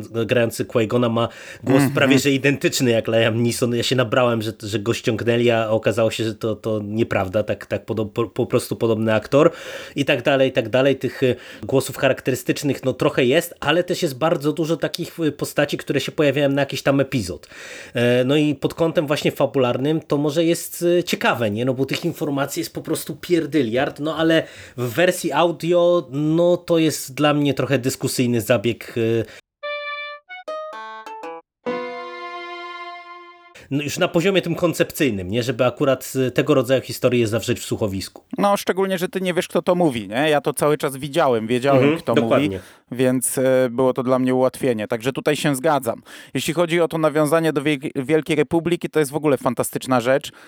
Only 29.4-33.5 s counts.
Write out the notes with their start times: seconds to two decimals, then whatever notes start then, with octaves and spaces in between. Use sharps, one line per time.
29.63 D5
30.29 F#5
30.48 D#5
30.73 A3
31.06 A4
31.23 E3
31.66 B3 F4 C6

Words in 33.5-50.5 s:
no już na poziomie tym koncepcyjnym, nie? żeby akurat y, tego rodzaju historię zawrzeć w słuchowisku. No szczególnie, że ty nie wiesz kto to mówi, nie? Ja to cały czas widziałem, wiedziałem mhm, kto dokładnie. mówi, więc y, było to dla mnie ułatwienie, także tutaj się zgadzam. Jeśli chodzi o to nawiązanie do Wielkiej Republiki, to jest w ogóle fantastyczna rzecz,